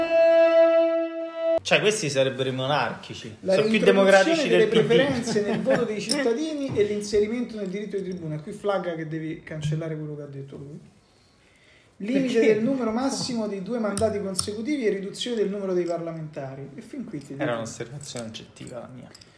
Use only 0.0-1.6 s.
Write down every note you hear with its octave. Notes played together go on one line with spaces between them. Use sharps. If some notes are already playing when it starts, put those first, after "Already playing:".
Already playing: E4
E4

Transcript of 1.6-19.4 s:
Cioè questi sarebbero i monarchici. La Sono più democratici delle del PD. preferenze nel voto dei cittadini e l'inserimento nel diritto di tribuna. Qui flagga che devi cancellare quello che ha detto lui. Limite Perché? del numero massimo di due mandati consecutivi e riduzione del numero dei parlamentari. E fin qui ti dico. Era un'osservazione oggettiva la mia.